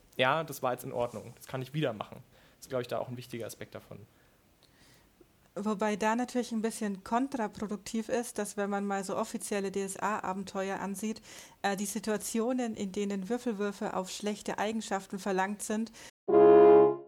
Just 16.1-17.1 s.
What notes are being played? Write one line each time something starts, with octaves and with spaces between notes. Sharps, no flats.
C#3 G#3 E4 F4 G#4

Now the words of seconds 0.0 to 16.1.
ja, das war jetzt in Ordnung, das kann ich wieder machen. Das ist, glaube ich, da auch ein wichtiger Aspekt davon. Wobei da natürlich ein bisschen kontraproduktiv ist, dass wenn man mal so offizielle DSA-Abenteuer ansieht, äh, die Situationen, in denen Würfelwürfe auf schlechte Eigenschaften verlangt sind,